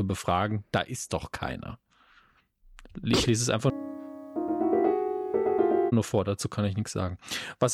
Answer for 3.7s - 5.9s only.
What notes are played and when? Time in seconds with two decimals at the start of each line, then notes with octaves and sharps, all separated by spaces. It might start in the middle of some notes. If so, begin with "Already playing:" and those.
Already playing: C#4 D#4
4.36 D#4 F4
4.48 D#4 F4
4.60 E4 F#4
4.72 F4 G4
4.84 F#4 G#4
5.34 G4 A4
5.46 F#4 G#4
5.58 F4 G4
5.71 F4 G4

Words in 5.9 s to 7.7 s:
nur vor, dazu kann ich nichts sagen. Was